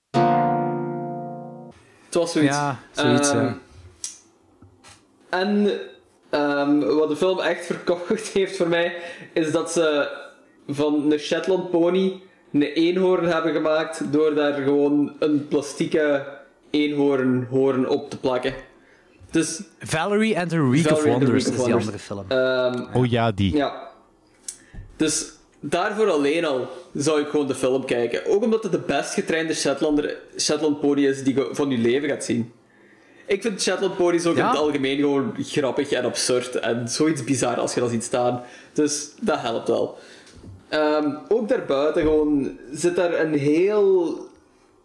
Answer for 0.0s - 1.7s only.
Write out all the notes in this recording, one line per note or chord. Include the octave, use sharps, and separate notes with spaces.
D3 F3 A#3 B3